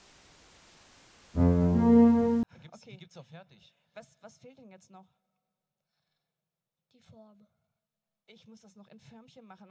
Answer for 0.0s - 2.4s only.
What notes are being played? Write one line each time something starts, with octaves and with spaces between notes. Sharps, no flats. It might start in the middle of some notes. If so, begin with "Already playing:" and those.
F2
A#3